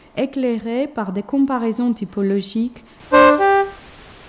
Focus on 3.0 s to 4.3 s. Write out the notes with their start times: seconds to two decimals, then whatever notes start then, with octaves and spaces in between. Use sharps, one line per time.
3.13 D4 C5
3.39 G4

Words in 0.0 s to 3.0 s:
éclairée par des comparaisons typologiques